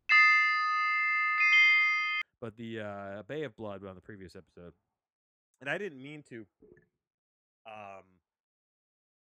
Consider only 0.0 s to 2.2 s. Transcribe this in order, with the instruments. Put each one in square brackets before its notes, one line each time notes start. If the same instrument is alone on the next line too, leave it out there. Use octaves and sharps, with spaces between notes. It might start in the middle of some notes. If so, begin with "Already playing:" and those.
[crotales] D#6 A6 C7 E7
C7 D#7
C7 G7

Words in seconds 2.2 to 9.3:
But the, uh, Bay of Blood on the previous episode, and I didn't mean to, um